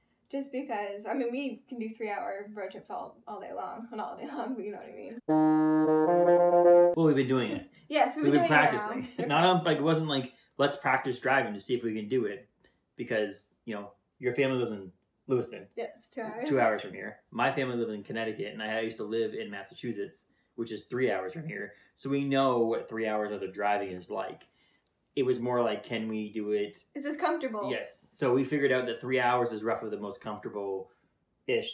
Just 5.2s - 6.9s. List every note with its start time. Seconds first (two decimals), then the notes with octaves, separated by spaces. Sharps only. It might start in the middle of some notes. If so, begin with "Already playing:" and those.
5.29 D#3
5.87 D#3
6.07 F3
6.25 F3
6.38 F3
6.51 F3
6.64 F3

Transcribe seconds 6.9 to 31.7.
Well, we've been doing it. Yes, we've We've been, been doing it practicing. Not on, like it wasn't like let's practice driving to see if we can do it, because you know your family lives in Lewiston, Yes, two hours. two hours from here. My family lives in Connecticut, and I used to live in Massachusetts, which is three hours from here. So we know what three hours of the driving is like. It was more like, can we do it? Is this comfortable? Yes. So we figured out that three hours is roughly the most comfortable. Ish.